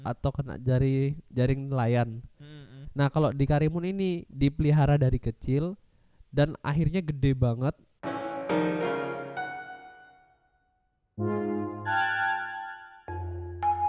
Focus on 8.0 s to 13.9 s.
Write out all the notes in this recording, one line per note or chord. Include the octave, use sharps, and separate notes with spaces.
A1 E3 C#4
D#3 F3 G3 D#4 A#4
C#3 F4 A#4
F#5
G#2 F4
G5 A5 F6 F#6 G#6 A6
F2
G#5